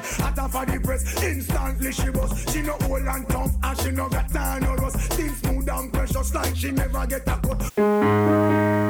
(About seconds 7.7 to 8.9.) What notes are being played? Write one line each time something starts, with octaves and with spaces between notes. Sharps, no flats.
G#3
G#2
D#4
D#4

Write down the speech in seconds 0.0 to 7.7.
At her for the press, instantly she bust. She no old and tough, and she no got time no rust. Still smooth and precious, like she never get a cut.